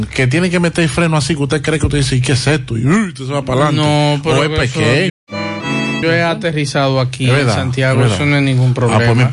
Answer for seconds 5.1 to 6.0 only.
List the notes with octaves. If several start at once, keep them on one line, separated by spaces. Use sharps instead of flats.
G#2 E3 D5
D2 C#3 E3 E5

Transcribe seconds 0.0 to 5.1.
que tienen que meter freno así que usted cree que usted dice, ¿y qué es esto? Y uy, usted se va para adelante. No, pero o es eso- pequeño.